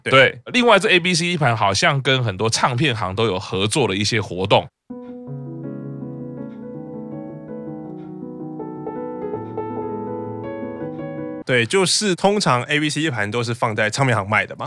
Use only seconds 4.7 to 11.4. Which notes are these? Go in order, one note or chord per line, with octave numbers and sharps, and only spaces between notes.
B3
B3
C#3
E3
G#3 C#4
C#3
E3 B3
B3
A3 C#4
A3
B4
D#3
B4
A3
D#3 C#5
D#3
A3 B4
D#3
F#3
F#3
B3
D#3
F#3 A4
D#3
A4
B3 B4
F#3
G#4
A2 A4
A2
A4
B3
A4
G#4
G#3
A2 B4
A2
A2 C#5
B3
C#5
D#3 B4
D#3 C#5
D#3 B4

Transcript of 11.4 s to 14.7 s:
对，就是通常 A B C D 盘都是放在唱片行卖的嘛。